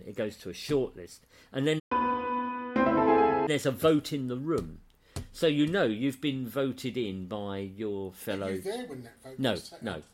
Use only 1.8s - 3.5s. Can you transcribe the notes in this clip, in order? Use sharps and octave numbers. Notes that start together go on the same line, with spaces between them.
B3 B4
C4 C5
E4 E5
A4 A5
G#4 G#5
G#4 G#5